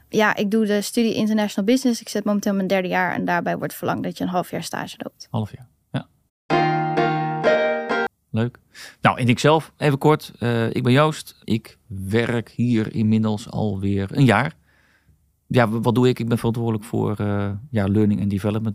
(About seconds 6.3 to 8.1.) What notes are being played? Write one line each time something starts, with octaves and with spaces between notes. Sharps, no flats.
D#3 A#3 F4
D#3 A#3 F4
A#3 G4 A#4 D#5
A#3 G4 A#4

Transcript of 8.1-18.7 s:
Leuk. Nou, en ik zelf, even kort. Uh, ik ben Joost. Ik werk hier inmiddels alweer een jaar ja, wat doe ik? Ik ben verantwoordelijk voor uh, ja, learning en development.